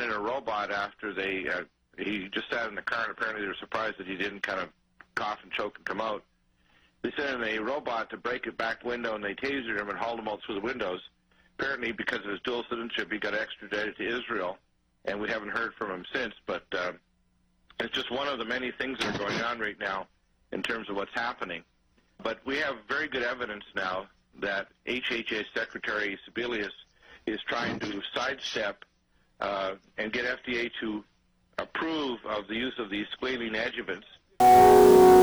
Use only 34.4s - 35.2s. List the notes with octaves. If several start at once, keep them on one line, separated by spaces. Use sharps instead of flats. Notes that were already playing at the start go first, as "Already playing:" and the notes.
Already playing: B2 C#4 F#4 B4
G#2 F#3
F#2 F#3
B3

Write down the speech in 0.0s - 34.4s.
in a robot after they. Uh, he just sat in the car, and apparently they were surprised that he didn't kind of cough and choke and come out. They sent in a robot to break a back window, and they tasered him and hauled him out through the windows. Apparently, because of his dual citizenship, he got extradited to Israel, and we haven't heard from him since. But uh, it's just one of the many things that are going on right now in terms of what's happening. But we have very good evidence now that HHS Secretary Sebelius is trying to sidestep uh, and get FDA to approve of the use of these squalene adjuvants.